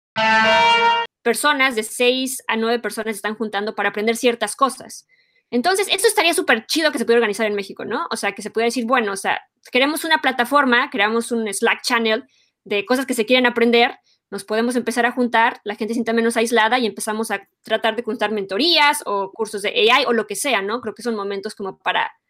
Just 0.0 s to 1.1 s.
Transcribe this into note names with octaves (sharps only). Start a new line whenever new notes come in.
A3
A#4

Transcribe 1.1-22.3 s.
personas, de seis a nueve personas se están juntando para aprender ciertas cosas. Entonces, esto estaría súper chido que se pudiera organizar en México, ¿no? O sea, que se pudiera decir, bueno, o sea, queremos una plataforma, creamos un Slack channel de cosas que se quieren aprender, nos podemos empezar a juntar, la gente se sienta menos aislada y empezamos a tratar de juntar mentorías o cursos de AI o lo que sea, ¿no? Creo que son momentos como para,